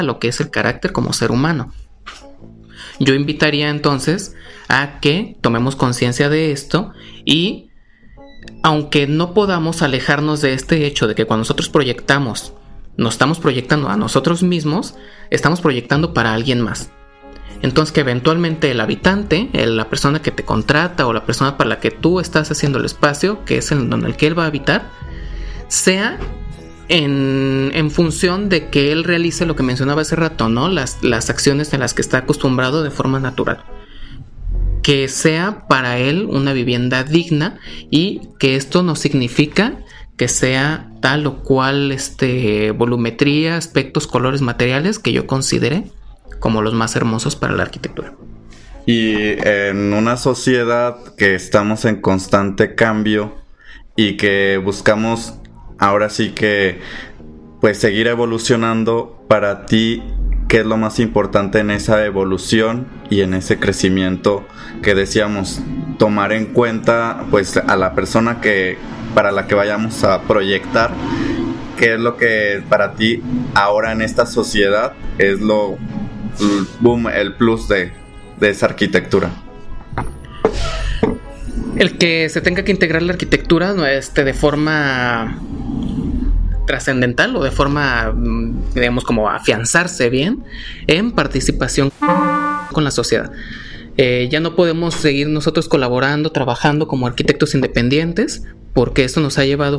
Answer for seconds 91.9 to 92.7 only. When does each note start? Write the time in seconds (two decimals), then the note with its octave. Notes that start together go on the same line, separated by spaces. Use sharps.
92.02 D4
92.08 F3
92.13 F#3
92.19 D4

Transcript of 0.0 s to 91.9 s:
a lo que es el carácter como ser humano. Yo invitaría entonces a que tomemos conciencia de esto y aunque no podamos alejarnos de este hecho de que cuando nosotros proyectamos, nos estamos proyectando a nosotros mismos, estamos proyectando para alguien más. Entonces que eventualmente el habitante, la persona que te contrata o la persona para la que tú estás haciendo el espacio, que es en donde el que él va a habitar, sea en, función de que él realice lo que mencionaba hace rato, ¿no? Las, acciones en las que está acostumbrado de forma natural que sea para él una vivienda digna y que esto no significa que sea tal o cual este, volumetría, aspectos, colores, materiales que yo considere como los más hermosos para la arquitectura. Y en una sociedad que estamos en constante cambio y que buscamos ahora sí que pues seguir evolucionando para ti qué es lo más importante en esa evolución y en ese crecimiento que decíamos tomar en cuenta pues a la persona que para la que vayamos a proyectar qué es lo que para ti ahora en esta sociedad es lo boom el plus de, de esa arquitectura el que se tenga que integrar la arquitectura este, de forma trascendental o de forma, mm, digamos, como afianzarse bien en participación